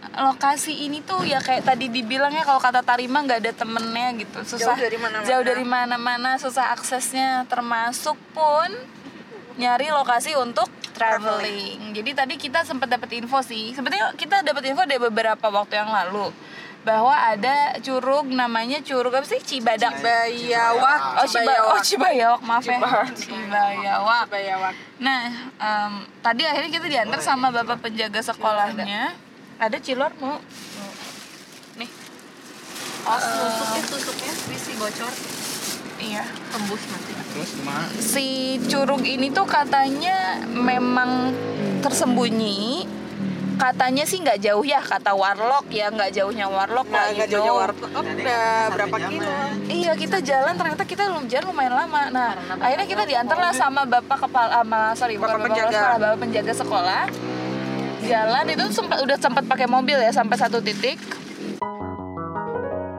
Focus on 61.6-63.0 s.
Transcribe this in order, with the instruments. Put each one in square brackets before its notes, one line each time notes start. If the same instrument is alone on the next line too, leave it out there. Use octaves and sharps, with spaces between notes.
[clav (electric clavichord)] G#3 [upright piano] B5
[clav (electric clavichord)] F#2
F#2
E3
[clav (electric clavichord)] G#3 [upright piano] A#5
[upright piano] A#4
[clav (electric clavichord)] F#2 [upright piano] B4
[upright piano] C#5
[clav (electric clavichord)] F#2 [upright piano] D#5